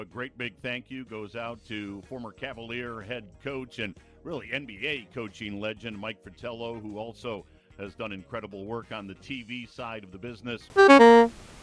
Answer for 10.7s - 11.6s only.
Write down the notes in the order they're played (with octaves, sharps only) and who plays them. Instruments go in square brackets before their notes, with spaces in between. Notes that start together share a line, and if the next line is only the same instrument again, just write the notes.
[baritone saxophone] G4
C#4
A#3